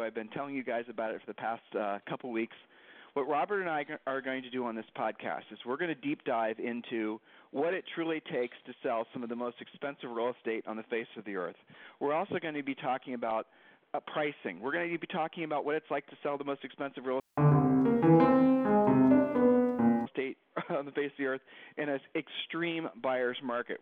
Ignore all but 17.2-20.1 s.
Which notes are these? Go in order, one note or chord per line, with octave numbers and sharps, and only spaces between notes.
D3
C2
A#3
E3
C4
G#3
C3
D4
B3
A#2